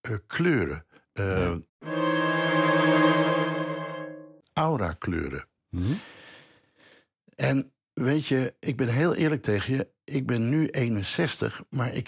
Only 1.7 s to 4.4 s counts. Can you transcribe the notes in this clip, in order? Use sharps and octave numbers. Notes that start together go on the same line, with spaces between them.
D#3 E3 D#4 C5 C#5 C6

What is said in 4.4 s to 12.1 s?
Aura kleuren. En weet je, ik ben heel eerlijk tegen je ik ben nu 61, maar ik